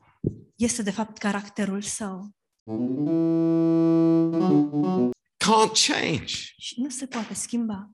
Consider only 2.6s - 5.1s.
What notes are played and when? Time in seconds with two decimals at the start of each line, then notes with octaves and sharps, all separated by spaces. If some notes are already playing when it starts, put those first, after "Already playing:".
2.68 A2
2.77 B2
2.87 C3
2.96 D3
3.06 E3
4.32 E3
4.39 F#3
4.49 D3
4.72 D3
4.83 F#3
4.97 B2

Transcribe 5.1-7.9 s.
Can't change. și nu se poate schimba.